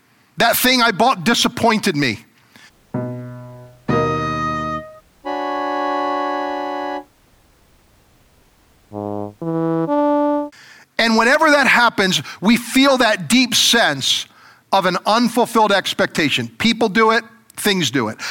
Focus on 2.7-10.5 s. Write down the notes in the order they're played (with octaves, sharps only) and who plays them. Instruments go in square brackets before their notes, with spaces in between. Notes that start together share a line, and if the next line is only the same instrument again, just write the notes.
[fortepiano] B2
[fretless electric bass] D#2 [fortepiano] B2 A#3 [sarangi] D#5
[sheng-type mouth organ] D4 F#4 C#5 G#5 B5
[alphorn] G#2
E3
D4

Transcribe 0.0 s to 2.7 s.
That thing I bought disappointed me.